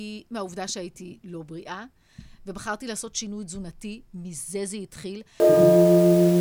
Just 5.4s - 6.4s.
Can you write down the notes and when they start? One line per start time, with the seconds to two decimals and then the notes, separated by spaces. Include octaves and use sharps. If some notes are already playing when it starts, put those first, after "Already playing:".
Already playing: F4 A4 D#5
5.49 D#3
5.57 F3